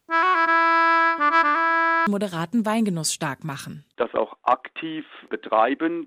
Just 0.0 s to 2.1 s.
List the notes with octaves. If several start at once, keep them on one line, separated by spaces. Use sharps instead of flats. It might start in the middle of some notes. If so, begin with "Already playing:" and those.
E4
F#4
E4
E4
D4
E4
D4
E4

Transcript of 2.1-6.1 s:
moderaten Weingenuss stark machen. das auch aktiv betreiben,